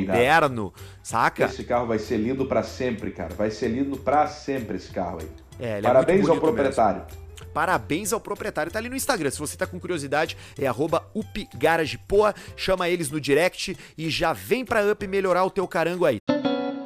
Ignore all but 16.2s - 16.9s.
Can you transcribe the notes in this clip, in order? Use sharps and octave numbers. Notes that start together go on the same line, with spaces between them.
C4 D4
B3 C#4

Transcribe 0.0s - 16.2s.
moderno, saca? Esse carro vai ser lindo pra sempre, cara. Vai ser lindo pra sempre esse carro aí. É, ele é Parabéns muito ao proprietário. Parabéns ao proprietário, tá ali no Instagram. Se você tá com curiosidade, é UpGaragePoa, chama eles no direct e já vem pra Up melhorar o teu carango aí,